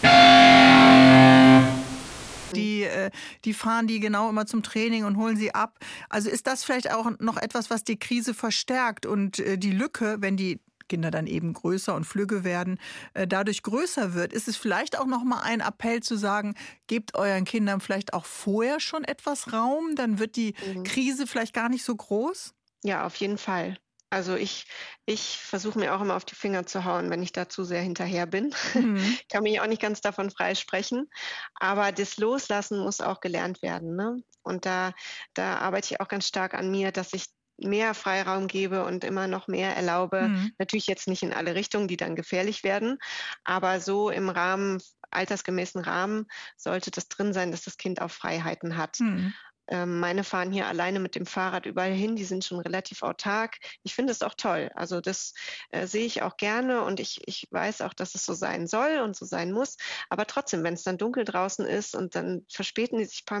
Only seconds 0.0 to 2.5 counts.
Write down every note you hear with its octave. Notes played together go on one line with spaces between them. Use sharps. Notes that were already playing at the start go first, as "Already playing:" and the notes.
C3 F5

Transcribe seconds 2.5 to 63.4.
die, die fahren die genau immer zum Training und holen sie ab. Also ist das vielleicht auch noch etwas, was die Krise verstärkt und die Lücke, wenn die Kinder dann eben größer und flügge werden, äh, dadurch größer wird, ist es vielleicht auch noch mal ein Appell zu sagen, gebt euren Kindern vielleicht auch vorher schon etwas Raum, dann wird die mhm. Krise vielleicht gar nicht so groß? Ja, auf jeden Fall. Also ich, ich versuche mir auch immer auf die Finger zu hauen, wenn ich da zu sehr hinterher bin. Mhm. Kann mich auch nicht ganz davon freisprechen. Aber das Loslassen muss auch gelernt werden. Ne? Und da, da arbeite ich auch ganz stark an mir, dass ich mehr Freiraum gebe und immer noch mehr erlaube. Mhm. Natürlich jetzt nicht in alle Richtungen, die dann gefährlich werden, aber so im Rahmen, altersgemäßen Rahmen sollte das drin sein, dass das Kind auch Freiheiten hat. Mhm. Ähm, meine fahren hier alleine mit dem Fahrrad überall hin, die sind schon relativ autark. Ich finde es auch toll. Also das äh, sehe ich auch gerne und ich, ich weiß auch, dass es so sein soll und so sein muss. Aber trotzdem, wenn es dann dunkel draußen ist und dann verspäten die sich ein paar